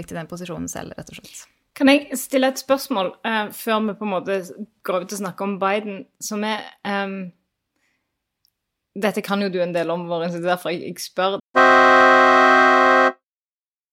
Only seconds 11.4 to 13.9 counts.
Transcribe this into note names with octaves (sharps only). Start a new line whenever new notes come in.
C4 F#4 C5 D#5 E5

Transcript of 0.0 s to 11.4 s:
litt i den posisjonen selv, rett og slett. Kan jeg stille et spørsmål uh, før vi på en måte går ut og snakker om Biden, som er um, Dette kan jo du en del om, Våren, så det er derfor jeg spør.